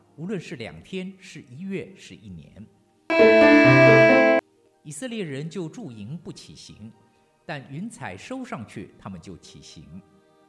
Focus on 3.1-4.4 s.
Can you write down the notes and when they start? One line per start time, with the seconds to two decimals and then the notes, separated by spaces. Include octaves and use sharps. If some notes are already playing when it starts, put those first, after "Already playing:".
Already playing: E4
3.19 A3
3.41 D4
3.64 C3
3.87 A3
4.09 C4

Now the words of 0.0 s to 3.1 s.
无论是两天、是一月、是一年，